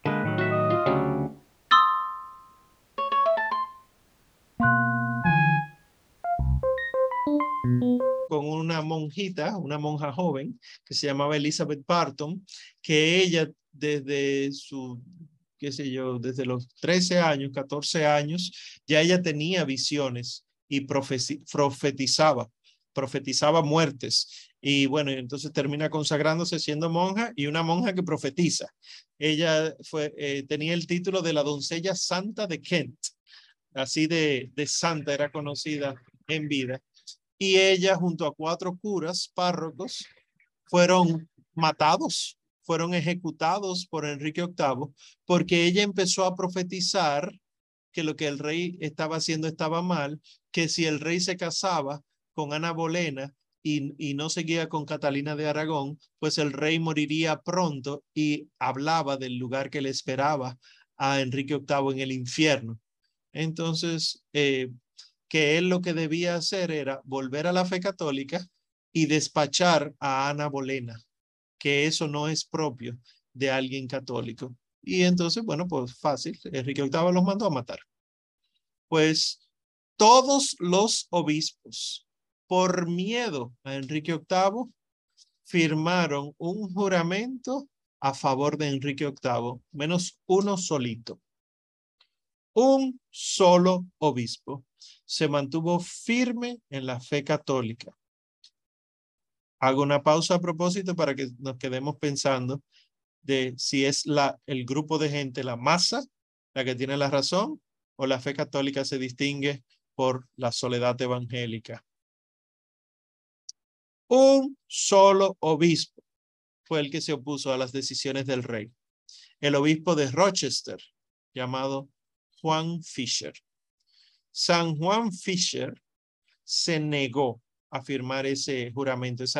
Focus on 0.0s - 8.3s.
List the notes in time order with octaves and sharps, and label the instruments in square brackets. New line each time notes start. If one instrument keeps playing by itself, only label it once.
[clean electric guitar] D3 G#3 A#3 [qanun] B4
[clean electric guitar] A2 D#3 F#3
[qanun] F#4 E5
[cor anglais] D#5
[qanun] F4
[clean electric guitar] D2 C#3 [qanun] F#3 G3 D5
[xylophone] C6 D#6 E6 A6
[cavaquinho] C#5
C#5
E5
A5
C6
[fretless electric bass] B2 A#3 [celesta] F5 C6 F#6
[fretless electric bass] D3 E3 F3 [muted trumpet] G#5
[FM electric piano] F5
C2
C5
A#6
C5
B5
D4
C6
B2
B3
C5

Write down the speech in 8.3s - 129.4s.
con una monjita, una monja joven, que se llamaba Elizabeth Barton, que ella desde su, qué sé yo, desde los 13 años, 14 años, ya ella tenía visiones y profetizaba, profetizaba muertes y bueno, entonces termina consagrándose siendo monja y una monja que profetiza. Ella eh, tenía el título de la doncella santa de Kent. así de santa era conocida en vida. Y ella junto a cuatro curas, párrocos, fueron matados, fueron ejecutados por Enrique VIII, porque ella empezó a profetizar que lo que el rey estaba haciendo estaba mal, que si el rey se casaba con Ana Bolena y, no seguía con Catalina de Aragón, pues el rey moriría pronto y hablaba del lugar que le esperaba a Enrique VIII en el infierno. Entonces, eh, que él lo que debía hacer era volver a la fe católica y despachar a Ana Bolena, que eso no es propio de alguien católico. Y entonces, bueno, pues fácil, Enrique VIII los mandó a matar. Pues todos los obispos, por miedo a Enrique VIII, firmaron un juramento a favor de Enrique VIII, menos uno solito. Un solo obispo se mantuvo firme en la fe católica. Hago una pausa a propósito para que nos quedemos pensando de si es la, el grupo de gente, la masa, la que tiene la razón, o la fe católica se distingue por la soledad evangélica. Un solo obispo fue el que se opuso a las decisiones del rey, el obispo de Rochester, llamado Juan Fisher. San Juan Fisher se negó a firmar ese juramento, esa